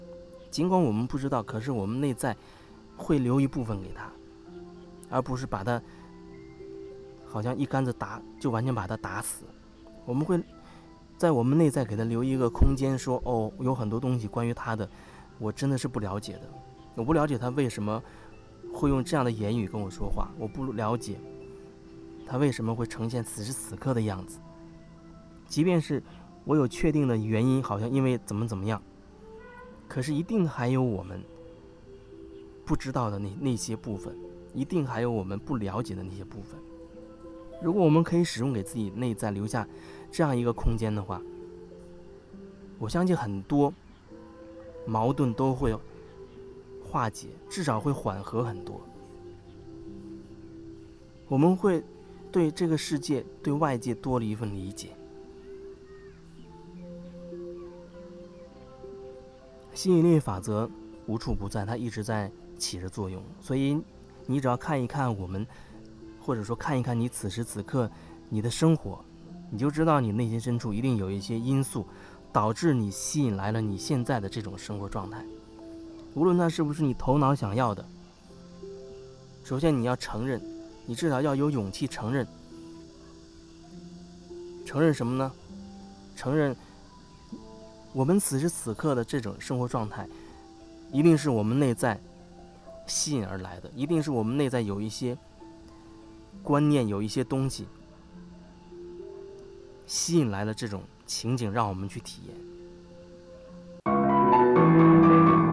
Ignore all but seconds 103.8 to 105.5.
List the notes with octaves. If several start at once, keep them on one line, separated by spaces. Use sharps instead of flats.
C#2 C#6
C#2
B5
B2
A5
B2
A1 C#6
E3
C#6
G2
D6
A1
E1 C#6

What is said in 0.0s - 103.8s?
尽管我们不知道，可是我们内在会留一部分给他，而不是把他好像一竿子打就完全把他打死。我们会在我们内在给他留一个空间，说：“哦，有很多东西关于他的，我真的是不了解的。我不了解他为什么会用这样的言语跟我说话，我不了解他为什么会呈现此时此刻的样子。即便是我有确定的原因，好像因为怎么怎么样。”可是一定还有我们不知道的那那些部分，一定还有我们不了解的那些部分。如果我们可以始终给自己内在留下这样一个空间的话，我相信很多矛盾都会化解，至少会缓和很多。我们会对这个世界、对外界多了一份理解。吸引力法则无处不在，它一直在起着作用。所以，你只要看一看我们，或者说看一看你此时此刻你的生活，你就知道你内心深处一定有一些因素，导致你吸引来了你现在的这种生活状态。无论它是不是你头脑想要的，首先你要承认，你至少要有勇气承认。承认什么呢？承认。我们此时此刻的这种生活状态，一定是我们内在吸引而来的，一定是我们内在有一些观念，有一些东西吸引来了这种情景，让我们去体验。